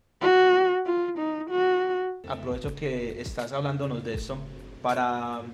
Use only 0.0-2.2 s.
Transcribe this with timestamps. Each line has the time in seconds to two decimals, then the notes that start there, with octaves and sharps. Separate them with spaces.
0.22 F#4
0.86 F4
1.19 D#4
1.51 F#4